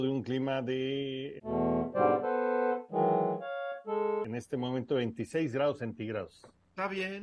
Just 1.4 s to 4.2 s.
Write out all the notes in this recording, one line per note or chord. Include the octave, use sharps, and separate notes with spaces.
E2 B2 A3
G#2 B2 D3 G3 C5 D5
B3 A4 B4 C5
D#3 E3 F#3 G#3
C#5 F5
G#3 A4